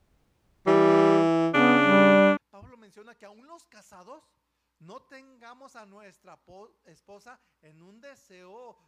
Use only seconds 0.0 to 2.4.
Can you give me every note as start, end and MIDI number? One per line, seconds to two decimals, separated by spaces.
0.67 1.49 52
0.67 1.20 55
1.54 2.15 49
1.54 1.77 59
1.54 2.34 62
1.85 2.30 55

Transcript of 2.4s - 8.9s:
Pablo menciona que aún los casados no tengamos a nuestra esposa en un deseo